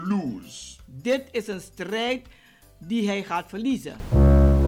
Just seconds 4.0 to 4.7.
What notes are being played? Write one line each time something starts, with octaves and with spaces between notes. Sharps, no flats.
C#2